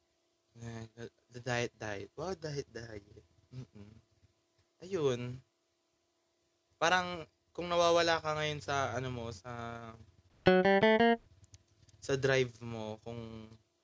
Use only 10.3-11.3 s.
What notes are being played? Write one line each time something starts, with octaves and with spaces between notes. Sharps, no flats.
F#3
G3
A3
A#3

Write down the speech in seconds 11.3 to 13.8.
sa drive mo, kung